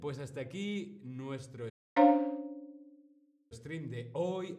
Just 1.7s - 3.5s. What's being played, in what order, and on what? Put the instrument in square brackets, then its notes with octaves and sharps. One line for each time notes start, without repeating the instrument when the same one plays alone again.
[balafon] C#4 D4 C5 C#5 F5 A#5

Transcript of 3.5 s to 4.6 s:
stream de hoy